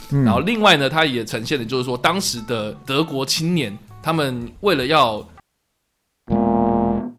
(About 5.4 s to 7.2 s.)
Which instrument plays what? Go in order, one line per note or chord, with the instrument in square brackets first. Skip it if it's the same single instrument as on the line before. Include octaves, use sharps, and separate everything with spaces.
[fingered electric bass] E1 G#3 B3 [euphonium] A#2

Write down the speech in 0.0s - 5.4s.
然后另外呢，他也呈现的就是说当时的德国青年他们为了要。